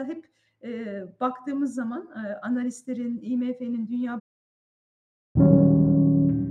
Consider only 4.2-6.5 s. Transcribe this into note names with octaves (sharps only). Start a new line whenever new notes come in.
D#2 A#2 D#3 F#3 G3 C#4